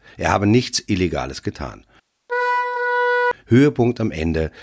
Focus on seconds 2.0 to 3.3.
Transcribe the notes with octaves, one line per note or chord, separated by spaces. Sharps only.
B4
B4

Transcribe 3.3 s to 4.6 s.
Höhepunkt am Ende.